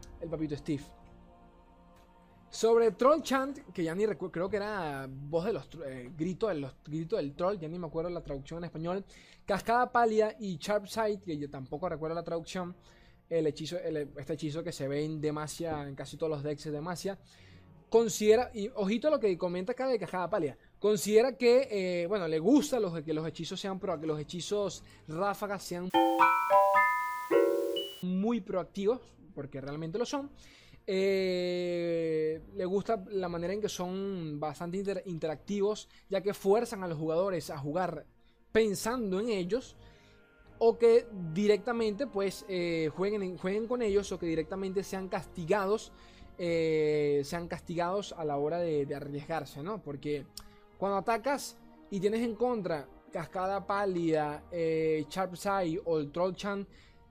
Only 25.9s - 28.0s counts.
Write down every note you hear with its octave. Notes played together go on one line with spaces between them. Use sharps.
E4 C5 G5 A5 G7
A#5 B5 D6 E6 F#6 D7
D5 G5 B5
B5 D#6 A6 C7
E4 F4 G4 A#4 B4 C#5
F#7